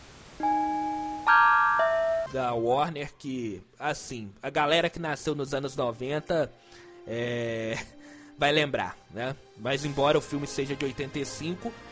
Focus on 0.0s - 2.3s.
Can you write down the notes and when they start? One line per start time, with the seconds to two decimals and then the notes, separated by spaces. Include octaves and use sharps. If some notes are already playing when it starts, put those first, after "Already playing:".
0.40 D#4 G#5
1.27 A5 A#5 D6 F6 G6 G#6
1.79 E5